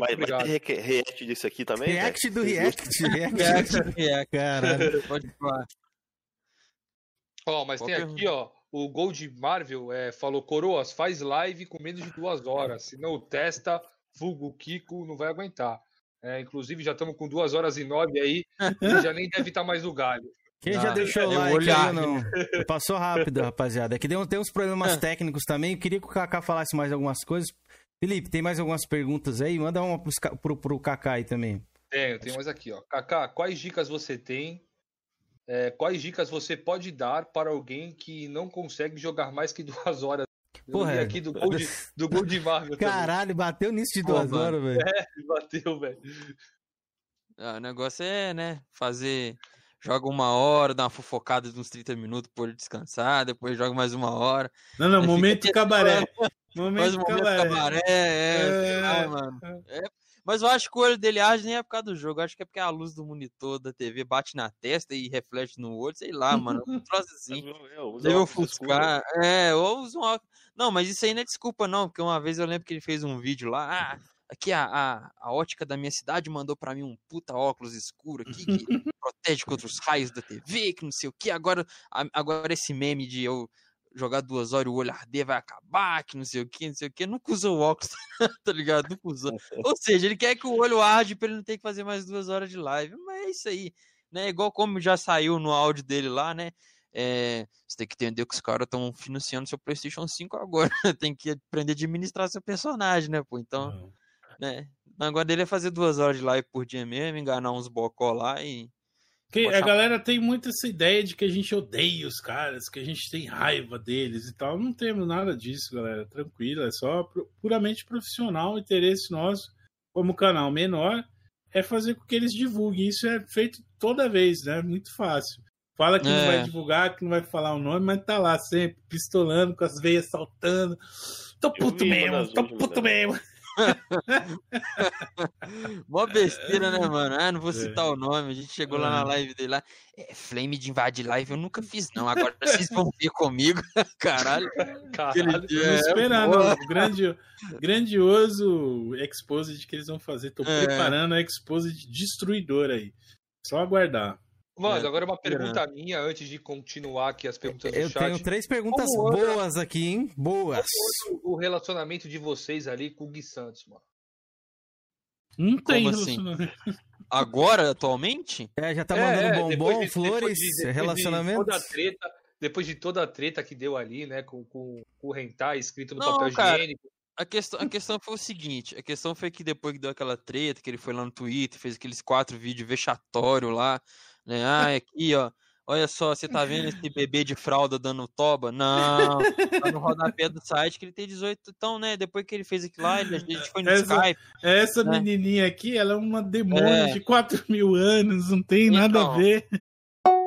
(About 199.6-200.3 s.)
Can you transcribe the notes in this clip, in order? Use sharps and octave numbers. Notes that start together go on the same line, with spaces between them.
F#4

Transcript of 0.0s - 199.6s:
Vai, vai ter react disso aqui também? react do Vocês react. React. React, react. Caralho. Pode falar. Ó, mas Qual tem pergunta? aqui, ó, o Gold Marvel é, falou, Coroas, faz live com menos de duas horas, senão o testa, vulgo Kiko, não vai aguentar. É, inclusive, já estamos com duas horas e nove aí, e já nem deve estar mais no galho. Quem já Ah, deixou o like olhar. aí não? Passou rápido, rapaziada. É que deu, tem uns problemas É. técnicos também. Eu queria que o Kaká falasse mais algumas coisas. Felipe, tem mais algumas perguntas aí? Manda uma pros ca- pro, pro Kaká aí também. Tenho, tem mais aqui, ó. Kaká, quais dicas você tem? É, quais dicas você pode dar para alguém que não consegue jogar mais que duas horas? Porra, é. aqui do Gold, do Gold Marvel também. Caralho, bateu nisso de Pô, duas mano. horas, velho. É, bateu, velho. Ah, o negócio é, né, fazer. Joga uma hora, dá uma fofocada de uns 30 minutos por descansar, depois joga mais uma hora. Não, não, momento fica cabaré. Faz Momento um momento cabaré. cabaré, é, sei É. lá, mano. É, mas eu acho que o olho dele age nem é por causa do jogo, eu acho que é porque a luz do monitor da TV bate na testa e reflete no olho, sei lá, mano. Um troço assim. Deve ofuscar. É, ou usa um óculos. Não, mas isso aí não é desculpa, não, porque uma vez eu lembro que ele fez um vídeo lá. Ah, aqui a, a, a ótica da minha cidade mandou pra mim um puta óculos escuro aqui que protege contra os raios da TV, que não sei o que. Agora, a- agora esse meme de eu jogar duas horas e o olho arder vai acabar, que não sei o que, não sei o que. Nunca usou óculos, tá ligado? Nunca usou. Ou seja, ele quer que o olho arde pra ele não ter que fazer mais duas horas de live. Mas é isso aí, né? Igual como já saiu no áudio dele lá, né? É, você tem que entender que os caras estão financiando seu PlayStation 5 agora. tem que aprender a administrar seu personagem, né, pô? Então, né? O negócio dele é fazer duas horas de live por dia mesmo, enganar uns bocó lá e. Que a galera tem muito essa ideia de que a gente odeia os caras, que a gente tem raiva deles e tal. Não temos nada disso, galera. Tranquilo, é só pu- puramente profissional. O interesse nosso, como canal menor, é fazer com que eles divulguem. Isso é feito toda vez, né? Muito fácil. Fala que não É. vai divulgar, que não vai falar o nome, mas tá lá sempre, pistolando, com as veias saltando. Tô puto mesmo, tô puto mesmo. Mó besteira, né, mano? Ah, não vou É. citar o nome. A gente chegou lá na live dele lá. É, flame de invadir live eu nunca fiz, não. Agora vocês vão ver comigo. Caralho. Caralho. dia, Tô é, esperando o grande, grandioso exposed que eles vão fazer. Tô É. preparando a exposed destruidor aí. Só aguardar. Mano, É, agora uma pergunta minha, antes de continuar aqui as perguntas do Eu chat. tenho três perguntas Como anda- boas aqui, hein? Boas. O relacionamento de vocês ali com o Gui Santos, mano? Não tem Como assim? Agora, atualmente? É, já tá É, mandando é, bombom, de- flores, depois de- depois de toda a treta, depois de toda a treta que deu ali, né, com, com, com o Rentai escrito no Não, papel cara. higiênico. A questão, a questão foi o seguinte: a questão foi que depois que deu aquela treta, que ele foi lá no Twitter, fez aqueles quatro vídeos vexatórios lá, né? Ah, aqui, ó. Olha só, você tá vendo esse bebê de fralda dando toba? Não, tá no rodapé do site que ele tem 18. Então, né, depois que ele fez aquilo lá, a gente foi no Essa, Skype. essa né? menininha aqui, ela é uma demônio É. de 4 mil anos, não tem nada a Então, ver.